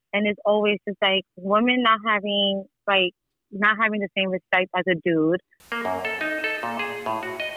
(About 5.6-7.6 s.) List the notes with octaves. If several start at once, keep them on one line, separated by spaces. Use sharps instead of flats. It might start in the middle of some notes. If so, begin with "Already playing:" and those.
A#3
F#2
A4
D#4
A4
A#2
G#4
A2
F#4
D#5